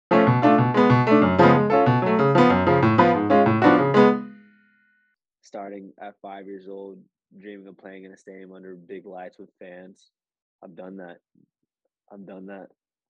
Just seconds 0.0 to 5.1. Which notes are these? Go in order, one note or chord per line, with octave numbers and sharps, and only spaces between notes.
F3 A3 C#4
B2
A3 D4 F4
B2
G#3 B3
B2
A3 D4
F#2
C#3 F3 G#3 B3
G#3
C#4 F4 A4
B2
F#3 A3
C#3
F3 B3
F#2
C#3 F3
A2
F3 B3 F4 B4
G#2
G#3 C#4 F4
A2
F3 B3 D4 F#4
C#3
G#3 B3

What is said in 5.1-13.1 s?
starting at five years old, dreaming of playing in a stadium under big lights with fans. I've done that. I've done that.